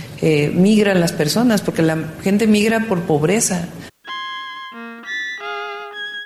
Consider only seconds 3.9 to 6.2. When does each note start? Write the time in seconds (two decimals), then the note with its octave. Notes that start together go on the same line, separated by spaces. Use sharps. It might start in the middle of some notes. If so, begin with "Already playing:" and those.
4.06 C6 G#6
4.73 A#3
5.06 A6 B6
5.40 G#4 F5
5.94 G#6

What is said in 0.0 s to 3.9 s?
eh, migran las personas, porque la gente migra por pobreza,